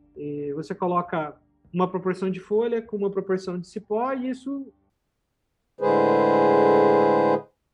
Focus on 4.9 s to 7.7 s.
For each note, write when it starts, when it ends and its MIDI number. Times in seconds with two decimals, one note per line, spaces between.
5.81 7.34 45
5.81 7.34 50
5.81 7.34 56
5.81 7.34 68
5.81 7.34 71
5.81 7.34 72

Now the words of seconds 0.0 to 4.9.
você coloca uma proporção de folha com uma proporção de cipó e isso